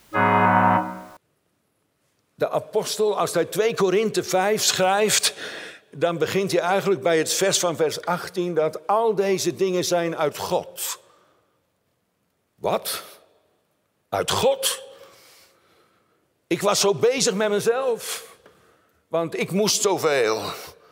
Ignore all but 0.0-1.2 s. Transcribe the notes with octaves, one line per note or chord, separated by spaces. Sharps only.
G#2 F#3 B3 G#4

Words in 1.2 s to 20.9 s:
De apostel, als hij 2 Korinthe 5 schrijft, dan begint hij eigenlijk bij het vers van vers 18 dat al deze dingen zijn uit God. Wat? Uit God? Ik was zo bezig met mezelf. Want ik moest zoveel.